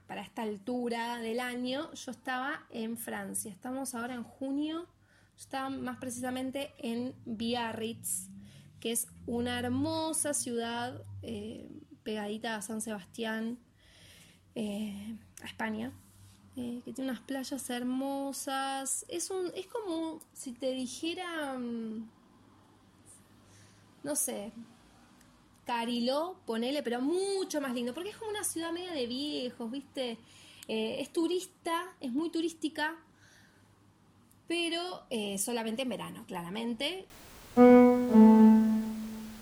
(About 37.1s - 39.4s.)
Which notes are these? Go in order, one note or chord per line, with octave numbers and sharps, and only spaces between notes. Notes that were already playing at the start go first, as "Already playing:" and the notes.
B3
A3